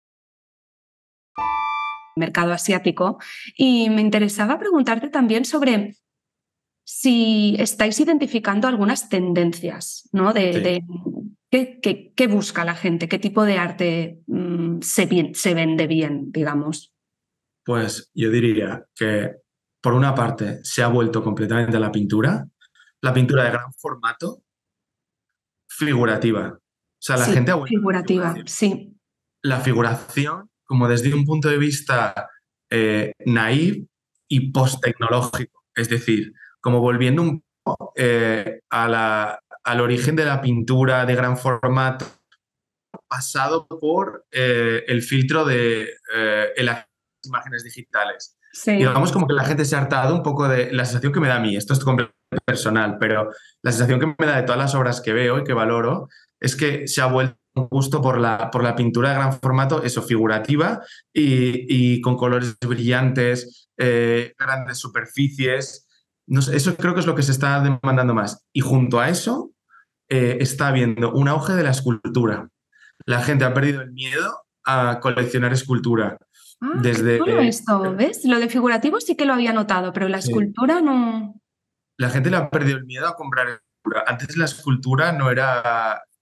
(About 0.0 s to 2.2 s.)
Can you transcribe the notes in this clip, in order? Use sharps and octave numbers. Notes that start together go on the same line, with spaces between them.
A5 B5 D6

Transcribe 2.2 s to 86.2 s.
mercado asiático. Y me interesaba preguntarte también sobre si estáis identificando algunas tendencias, ¿no? De, ¿qué, busca la gente, qué tipo de arte mm, se, se vende bien, digamos. Pues yo diría que, por una parte, se ha vuelto completamente a la pintura, la pintura de gran formato, figurativa. O sea, la gente ha vuelto Figurativa, sí. La figuración, como desde un punto de vista eh, naive y post-tecnológico. Es decir, como volviendo un poco eh, al origen de la pintura de gran formato, pasado por eh, el filtro de eh, las imágenes digitales. Sí. Digamos como que la gente se ha hartado un poco de la sensación que me da a mí, esto es completamente personal, pero la sensación que me da de todas las obras que veo y que valoro es que se ha vuelto un gusto por la, por la pintura de gran formato, eso, figurativa y, y con colores brillantes, grandes superficies, eso creo que es lo que se está demandando más. Y junto a eso eh, está habiendo un auge de la escultura. La gente ha perdido el miedo a coleccionar escultura. Ah, Desde, esto, ¿ves? Lo de figurativo sí que lo había notado, pero la escultura no. La gente le ha perdido el miedo a comprar escultura. Antes la escultura no era.